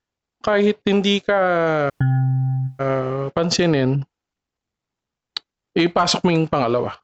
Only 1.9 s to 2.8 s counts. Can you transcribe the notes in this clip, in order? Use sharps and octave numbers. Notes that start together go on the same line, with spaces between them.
C3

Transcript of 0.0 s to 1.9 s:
kahit hindi ka